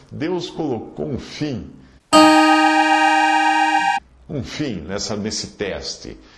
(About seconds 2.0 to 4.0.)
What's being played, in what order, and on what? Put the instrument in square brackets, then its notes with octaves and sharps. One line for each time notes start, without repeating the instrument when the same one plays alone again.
[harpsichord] D#4 [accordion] G5 G#5 A#5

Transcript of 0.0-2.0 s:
Deus colocou um fim,